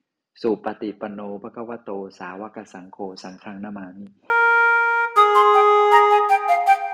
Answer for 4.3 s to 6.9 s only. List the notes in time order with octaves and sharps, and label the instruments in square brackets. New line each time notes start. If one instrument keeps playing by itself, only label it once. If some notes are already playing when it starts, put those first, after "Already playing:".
Already playing: [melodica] A#4
[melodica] G#4 [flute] D#6
[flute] C6
G5
A#5
G#5
G5
F5
G5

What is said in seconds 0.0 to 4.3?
สุปฏิปโนพระควโตสาวกสังโฆสังฆังนามามิ